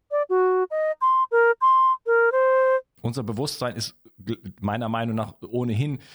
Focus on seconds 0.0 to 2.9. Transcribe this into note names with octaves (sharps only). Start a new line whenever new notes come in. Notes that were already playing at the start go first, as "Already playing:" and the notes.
D5
F#4
D#5
C6
A#4
C6
A#4
C5